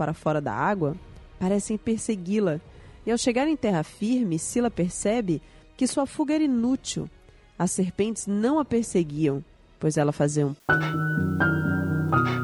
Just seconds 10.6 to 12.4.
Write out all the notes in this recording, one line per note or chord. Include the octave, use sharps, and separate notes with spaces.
D#3 E6 F#6
D#3
F#2
D#3 F6 G6
F#2
D#3
B2 D#6 F6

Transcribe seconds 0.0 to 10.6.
para fora da água, parecem persegui-la e ao chegar em terra firme, Sila percebe que sua fuga era inútil. As serpentes não a perseguiam, pois elas faziam